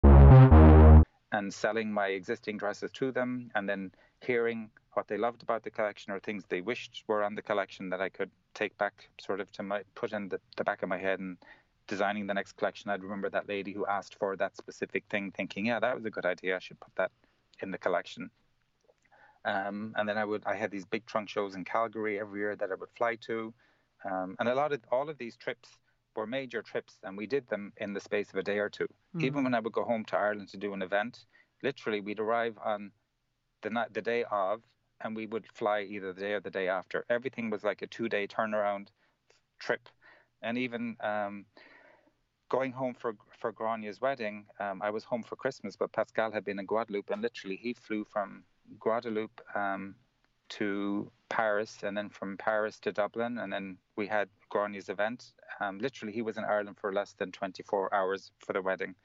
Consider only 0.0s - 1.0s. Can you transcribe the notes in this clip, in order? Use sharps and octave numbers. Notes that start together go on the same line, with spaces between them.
C#2
C3
D#2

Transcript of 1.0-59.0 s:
and selling my existing dresses to them, and then hearing what they loved about the collection or things they wished were on the collection that I could take back, sort of to my put in the, the back of my head and designing the next collection, I'd remember that lady who asked for that specific thing, thinking, yeah, that was a good idea. I should put that in the collection. Um, and then I would I had these big trunk shows in Calgary every year that I would fly to, um, and a lot of all of these trips were major trips, and we did them in the space of a day or 2 mm-hmm. Even when I would go home to Ireland to do an event, literally we'd arrive on the night the day of, and we would fly either the day or the day after. Everything was like a two day turnaround trip, and even um, going home for for Grania's wedding, um, I was home for Christmas, but Pascal had been in Guadeloupe, and literally he flew from Guadeloupe um, to Paris, and then from Paris to Dublin, and then we had Grania's event. Um, literally, he was in Ireland for less than 24 hours for the wedding.